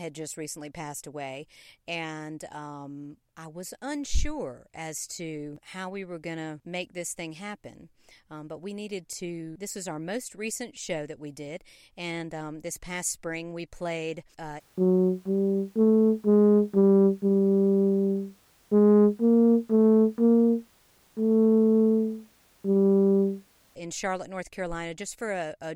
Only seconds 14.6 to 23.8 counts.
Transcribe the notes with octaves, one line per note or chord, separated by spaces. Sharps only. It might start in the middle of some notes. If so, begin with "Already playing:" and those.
F#3
G3
A3
G#3
G3
G3
G#3
A#3
A3
A#3
A3
G3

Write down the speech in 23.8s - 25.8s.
in Charlotte, North Carolina, just for a, a,